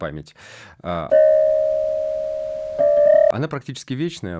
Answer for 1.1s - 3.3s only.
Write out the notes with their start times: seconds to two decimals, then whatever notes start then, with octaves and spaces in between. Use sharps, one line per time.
1.11 C#5 D#5
2.79 D5 E5
2.97 D5
3.05 D#5
3.13 E5